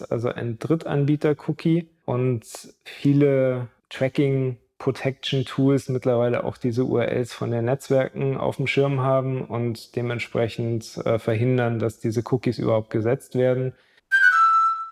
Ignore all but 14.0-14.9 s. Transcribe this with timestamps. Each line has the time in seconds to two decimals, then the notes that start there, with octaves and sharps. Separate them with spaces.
14.12 G6
14.22 F#6
14.32 E6